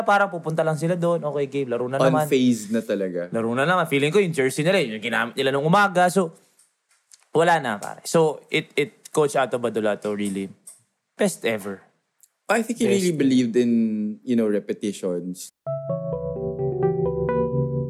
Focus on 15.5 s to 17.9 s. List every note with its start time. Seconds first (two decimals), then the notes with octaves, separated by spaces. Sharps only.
15.66 C#3 E5
15.89 E3 C#5
16.12 D2 B4
16.35 A#3 G4
16.59 C#3 G4
16.72 F#4
16.83 E3 G4
17.05 D2 B4
17.28 A#3 B4
17.52 C#3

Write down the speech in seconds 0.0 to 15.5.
parang pupunta lang sila doon. Okay, game, laro na naman. Unfazed na talaga. Laro na naman. Feeling ko yung jersey nila, yun yung ginamit nila nung umaga. So, wala na, pare. So, it, it, Coach Ato Badulato really, best ever. I think he really believed in, you know, repetitions.